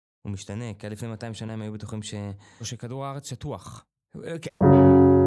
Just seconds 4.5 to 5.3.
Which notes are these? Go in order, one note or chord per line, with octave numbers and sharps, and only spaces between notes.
F#2 C#3 F#3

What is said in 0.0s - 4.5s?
הוא משתנה, כי עד לפני 200 שנה הם היו בטוחים ש... שכדור הארץ שטוח.